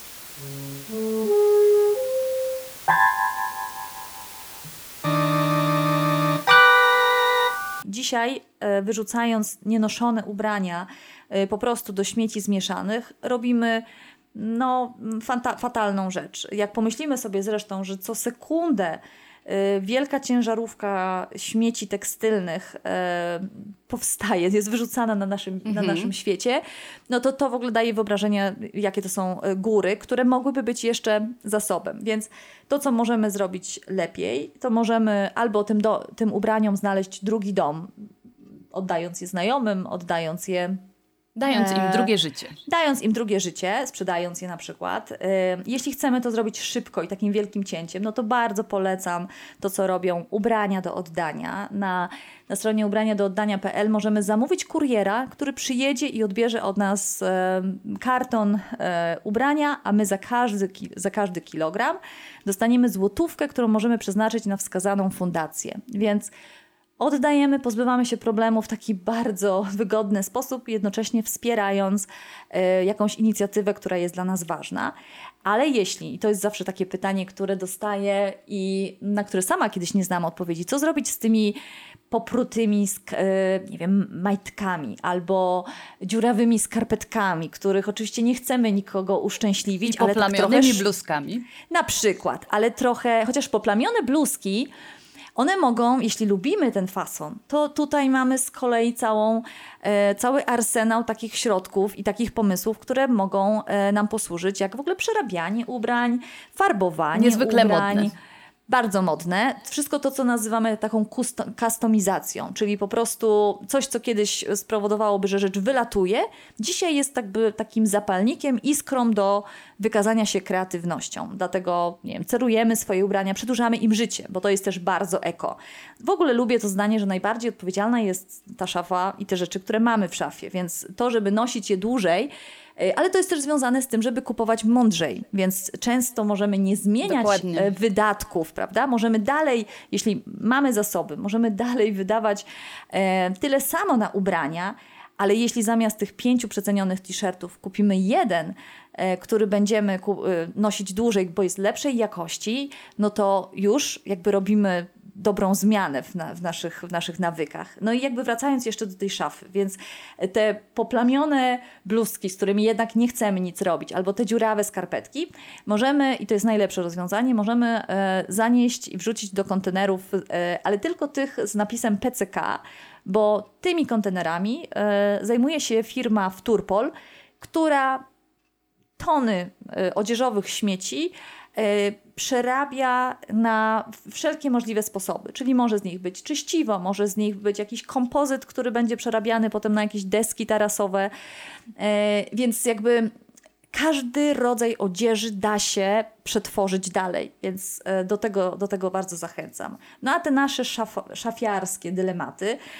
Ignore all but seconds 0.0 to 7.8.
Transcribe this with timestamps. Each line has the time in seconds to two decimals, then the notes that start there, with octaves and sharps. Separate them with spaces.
0.39 C#3
0.89 A3
1.25 G#4
1.96 C5
2.88 G5 A5 B5 C6 G#6 A6
5.04 D#3 D4
6.47 B4 G5 A#5 D6 F#6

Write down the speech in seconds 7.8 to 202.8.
Dzisiaj y, wyrzucając nienoszone ubrania y, po prostu do śmieci zmieszanych, robimy no, fatalną rzecz. Jak pomyślimy sobie zresztą, że co sekundę wielka ciężarówka śmieci tekstylnych y, powstaje, jest wyrzucana na naszym, mhm. na naszym świecie, no to to w ogóle daje wyobrażenie, jakie to są y, góry, które mogłyby być jeszcze zasobem. Więc to, co możemy zrobić lepiej, to możemy albo tym, do, tym ubraniom znaleźć drugi dom, oddając je znajomym, oddając je Dając im e, drugie życie. Dając im drugie życie, sprzedając je na przykład. E, jeśli chcemy to zrobić szybko i takim wielkim cięciem, no to bardzo polecam to, co robią ubrania do oddania. Na, na stronie ubrania do oddania.pl możemy zamówić kuriera, który przyjedzie i odbierze od nas e, karton ubrania, a my za każdy, za każdy kilogram dostaniemy złotówkę, którą możemy przeznaczyć na wskazaną fundację. Więc oddajemy, pozbywamy się problemu w taki bardzo wygodny sposób, jednocześnie wspierając y, jakąś inicjatywę, która jest dla nas ważna. Ale jeśli, i to jest zawsze takie pytanie, które dostaję i na które sama kiedyś nie znam odpowiedzi, co zrobić z tymi poprutymi, y, nie wiem, majtkami albo dziurawymi skarpetkami, których oczywiście nie chcemy nikogo uszczęśliwić. I poplamionymi ale tak trochę, bluzkami. Na przykład, ale trochę, chociaż poplamione bluzki one mogą, jeśli lubimy ten fason, to tutaj mamy z kolei całą, e, cały arsenał takich środków i takich pomysłów, które mogą e, nam posłużyć, jak w ogóle przerabianie ubrań, farbowanie Niezwykle ubrań. Modne bardzo modne. Wszystko to, co nazywamy taką kustomizacją, czyli po prostu coś, co kiedyś spowodowałoby, że rzecz wylatuje, dzisiaj jest jakby takim zapalnikiem, iskrą do wykazania się kreatywnością. Dlatego, nie wiem, cerujemy swoje ubrania, przedłużamy im życie, bo to jest też bardzo eko. W ogóle lubię to zdanie, że najbardziej odpowiedzialna jest ta szafa i te rzeczy, które mamy w szafie, więc to, żeby nosić je dłużej, ale to jest też związane z tym, żeby kupować mądrzej, więc często możemy nie zmieniać Dokładnie. E, wydatków, prawda? Możemy dalej, jeśli mamy zasoby, możemy dalej wydawać e, tyle samo na ubrania, ale jeśli zamiast tych pięciu przecenionych t-shirtów kupimy jeden, który będziemy nosić dłużej, bo jest lepszej jakości, no to już jakby robimy dobrą zmianę w, na, w, naszych, w naszych nawykach. No i jakby wracając jeszcze do tej szafy, więc te poplamione bluzki, z którymi jednak nie chcemy nic robić, albo te dziurawe skarpetki, możemy, i to jest najlepsze rozwiązanie, możemy e, zanieść i wrzucić do kontenerów, e, ale tylko tych z napisem PCK, bo tymi kontenerami e, zajmuje się firma Wturpol, która tony e, odzieżowych śmieci E, przerabia na wszelkie możliwe sposoby. Czyli może z nich być czyściwo, może z nich być jakiś kompozyt, który będzie przerabiany potem na jakieś deski tarasowe. E, więc jakby każdy rodzaj odzieży da się przetworzyć dalej, więc e, do tego, do tego bardzo zachęcam. No a te nasze szaf, szafiarskie dylematy